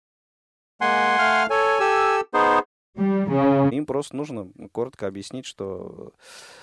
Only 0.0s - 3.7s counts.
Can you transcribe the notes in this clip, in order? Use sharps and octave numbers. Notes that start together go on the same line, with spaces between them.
G#3 A#3 F#5 G#5 C6
A3 F5 F6
A4 C#5 G#5
G4 A4 E6
B3 D#4 G#4 C5
G3
C#3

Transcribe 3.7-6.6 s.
Им просто нужно коротко объяснить, что